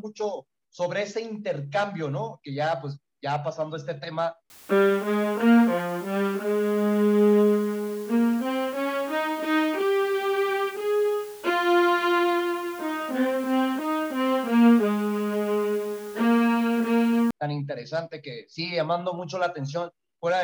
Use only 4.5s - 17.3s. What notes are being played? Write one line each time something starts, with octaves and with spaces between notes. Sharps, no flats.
G3
G#3
A#3
F3
G3
G#3
A#3
C4
C#4
D#4
D#4
G4
G#4
F4
D#4
C4
C4
D#4
C4
A#3
G#3
A#3
A#3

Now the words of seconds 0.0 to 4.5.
mucho sobre ese intercambio, ¿no? Que ya, pues, ya pasando este tema